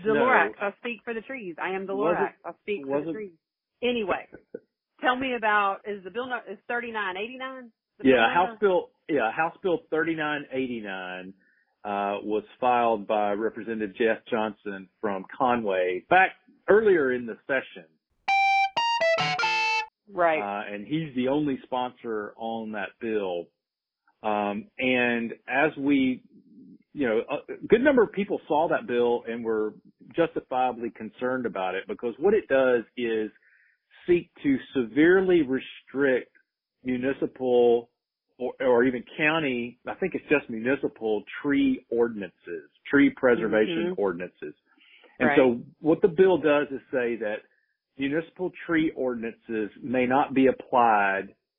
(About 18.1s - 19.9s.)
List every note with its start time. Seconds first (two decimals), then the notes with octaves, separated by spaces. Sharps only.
18.29 G5
18.77 A#5
19.01 E5
19.18 A4 F#5
19.39 A#4 A5